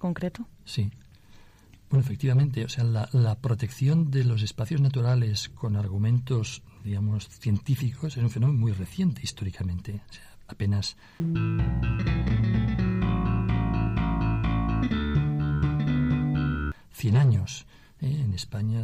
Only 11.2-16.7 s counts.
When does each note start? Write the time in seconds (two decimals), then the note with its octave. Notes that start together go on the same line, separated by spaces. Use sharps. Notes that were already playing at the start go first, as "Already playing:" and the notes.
Already playing: E3
11.35 A2
11.59 B1
11.82 A2
11.99 F#3
12.06 B1 E3
12.26 F#3
12.30 A2 A3
12.43 F#3
12.53 B1 A3
12.68 A3
12.78 A2 F#3
13.01 A1
13.25 A2
13.49 A1
13.73 A2
13.96 A1
14.20 A2
14.43 A1
14.68 A2
14.82 B3
14.91 D2 A3
15.15 D3
15.39 D2
15.62 D3
15.79 A3
15.86 D2 B3
16.10 D3
16.34 D2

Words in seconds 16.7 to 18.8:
100 años. ¿eh? En España,